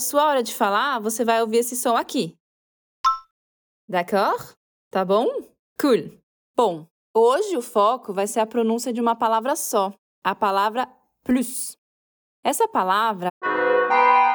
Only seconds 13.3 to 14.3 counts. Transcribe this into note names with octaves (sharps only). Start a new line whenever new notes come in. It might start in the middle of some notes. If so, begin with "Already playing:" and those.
G#2 C#3 C4 F#4 B4
B3 G5 A#5 C6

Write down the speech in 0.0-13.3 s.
sua hora de falar, você vai ouvir esse som aqui. D'accord? Tá bom? Cool. Bom, hoje o foco vai ser a pronúncia de uma palavra só, a palavra plus. Essa palavra,